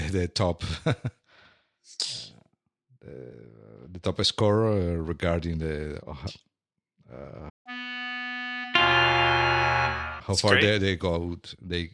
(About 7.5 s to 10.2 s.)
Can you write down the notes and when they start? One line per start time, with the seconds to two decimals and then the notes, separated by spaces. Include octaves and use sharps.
7.67 B3
8.75 D#2 B2 F4 G#5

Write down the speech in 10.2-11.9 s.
how It's far great. they, they go they